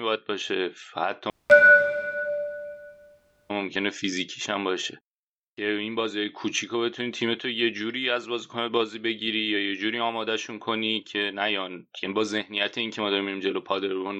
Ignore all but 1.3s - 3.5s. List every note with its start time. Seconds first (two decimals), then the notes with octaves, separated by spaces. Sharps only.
1.50 D5 F#6